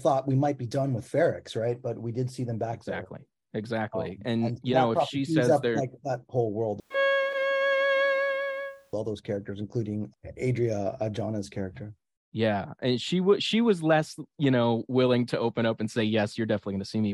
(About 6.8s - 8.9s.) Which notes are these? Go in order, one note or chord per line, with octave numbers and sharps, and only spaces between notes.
C#5
C#5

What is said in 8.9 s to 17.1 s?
all those characters, including Adria Arjona's character. Yeah, and she was she was less, you know, willing to open up and say yes, you're definitely going to see me.